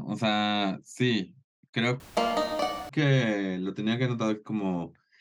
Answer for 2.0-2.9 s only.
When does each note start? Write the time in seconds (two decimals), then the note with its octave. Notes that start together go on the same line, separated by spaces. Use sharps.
2.17 G3 A#3 F4
2.37 D#4
2.59 D5 F#5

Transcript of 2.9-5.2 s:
que lo tenía que notar como